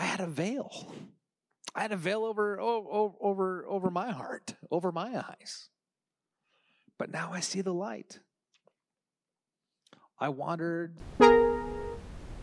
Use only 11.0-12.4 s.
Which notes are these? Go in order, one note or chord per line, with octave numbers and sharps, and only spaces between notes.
B3 G#4 A#4 A#5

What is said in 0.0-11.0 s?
had a veil. I had a veil over, over, over, over my heart, over my eyes. But now I see the light. I wandered